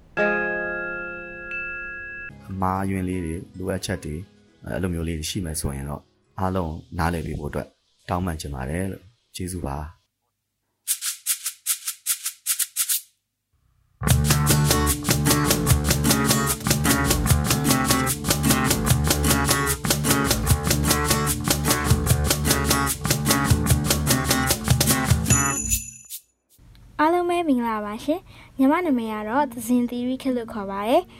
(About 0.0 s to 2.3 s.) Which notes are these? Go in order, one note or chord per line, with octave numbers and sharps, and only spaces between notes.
F3 G#3 D#5 F6 G#6 E7
E7